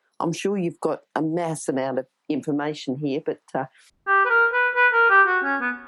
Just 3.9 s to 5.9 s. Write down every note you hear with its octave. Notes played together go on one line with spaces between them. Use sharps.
G4
B4
A#4
B4
B4
A#4
G4
F#4
C#4
B3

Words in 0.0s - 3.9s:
I'm sure you've got a mass amount of information here, but uh,